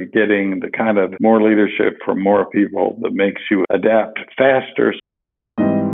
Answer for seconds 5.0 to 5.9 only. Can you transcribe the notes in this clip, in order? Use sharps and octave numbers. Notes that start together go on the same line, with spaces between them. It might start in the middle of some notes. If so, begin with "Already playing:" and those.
G#2 E3 G3 C4 D#5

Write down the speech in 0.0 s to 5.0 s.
getting the kind of more more leadership from more people that makes you adapt faster,